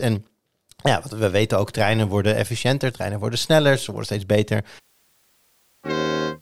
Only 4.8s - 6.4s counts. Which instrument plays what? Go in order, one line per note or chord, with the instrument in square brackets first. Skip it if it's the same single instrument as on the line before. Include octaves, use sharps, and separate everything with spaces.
[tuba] D#2 [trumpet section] C#4 F#4 C5